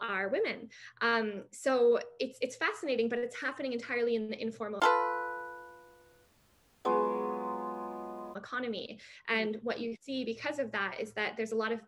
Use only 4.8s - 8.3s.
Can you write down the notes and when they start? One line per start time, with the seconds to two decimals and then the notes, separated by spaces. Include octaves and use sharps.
4.82 F4 A4 B4
6.85 F#3 G#3 B3 F4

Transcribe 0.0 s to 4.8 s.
are women. Um, so it's, it's fascinating, but it's happening entirely in the informal